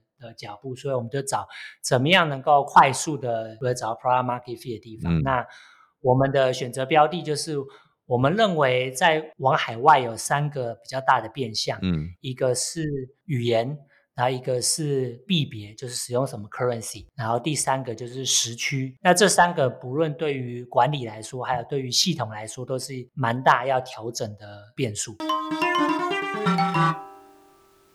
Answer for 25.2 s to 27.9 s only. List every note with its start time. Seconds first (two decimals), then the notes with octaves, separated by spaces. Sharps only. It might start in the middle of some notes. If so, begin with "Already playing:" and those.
Already playing: D#4
25.29 C6
25.51 D#4
25.62 F4 B5
25.75 D4 C6
25.88 D#4 B5
25.99 F4
26.10 G4
26.22 G4
26.34 G#3
26.46 F3
26.58 F3 G5
26.74 D#3 B5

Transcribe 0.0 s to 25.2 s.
的的脚步，所以我们就找 怎么样能够快速的找 product market fit 的地方。那我们的选择标的就是。我们认为，在往海外有三个比较大的变相，嗯，一个是语言。然后一个是币别，就是使用什么 currency，然后第三个就是时区。那这三个不论对于管理来说，还有对于系统来说，都是蛮大要调整的变数。